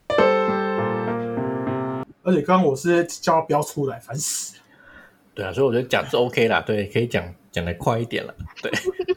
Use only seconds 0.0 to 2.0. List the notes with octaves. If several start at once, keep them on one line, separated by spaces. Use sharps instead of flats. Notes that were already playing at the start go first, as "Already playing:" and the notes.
D5
G3 A4 C5
G3
A#2
A#3
C3
C3